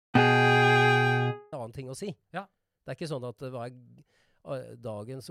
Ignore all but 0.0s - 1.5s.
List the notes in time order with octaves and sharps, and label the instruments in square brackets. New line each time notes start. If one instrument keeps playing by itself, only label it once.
[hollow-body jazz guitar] B2 [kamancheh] G#4 [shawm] G5